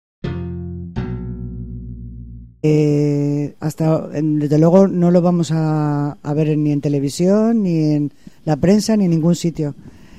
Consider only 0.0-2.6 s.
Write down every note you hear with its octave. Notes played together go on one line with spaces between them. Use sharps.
F2 C3 F3
A#1 B2 F#3